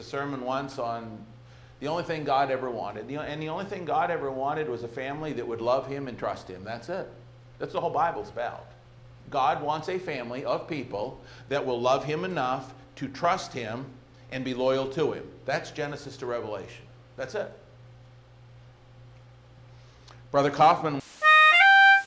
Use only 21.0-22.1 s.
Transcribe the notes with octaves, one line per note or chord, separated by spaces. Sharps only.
D#5
F5
G5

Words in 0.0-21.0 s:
sermon once on the only thing God ever wanted. And the only thing God ever wanted was a family that would love Him and trust Him. That's it. That's the whole Bible's about. God wants a family of people that will love Him enough to trust Him and be loyal to Him. That's Genesis to Revelation. That's it. Brother Coffman